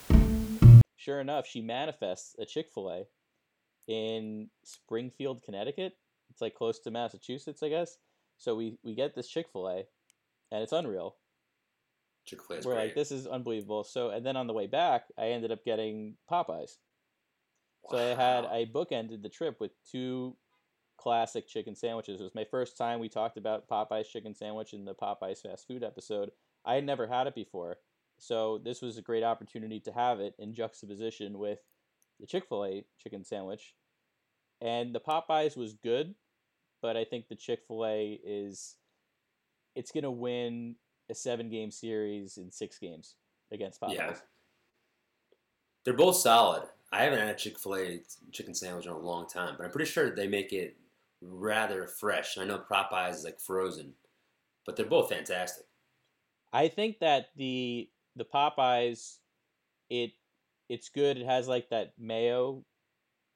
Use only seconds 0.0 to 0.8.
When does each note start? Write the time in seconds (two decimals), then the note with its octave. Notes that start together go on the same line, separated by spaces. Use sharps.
0.10 G#3 A3
0.62 A#2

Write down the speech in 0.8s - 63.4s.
Sure enough, she manifests a Chick Fil A in Springfield, Connecticut. It's like close to Massachusetts, I guess. So we we get this Chick Fil A, and it's unreal. Chick Fil A We're great. like, this is unbelievable. So and then on the way back, I ended up getting Popeyes. Wow. So I had I bookended the trip with two classic chicken sandwiches. It was my first time we talked about Popeyes chicken sandwich in the Popeyes fast food episode. I had never had it before. So this was a great opportunity to have it in juxtaposition with the Chick-fil-A chicken sandwich. And the Popeyes was good, but I think the Chick-fil-A is it's going to win a 7-game series in 6 games against Popeyes. Yeah. They're both solid. I haven't had a Chick Fil A chicken sandwich in a long time, but I'm pretty sure they make it rather fresh. I know Popeyes is like frozen, but they're both fantastic. I think that the the Popeyes, it it's good. It has like that mayo,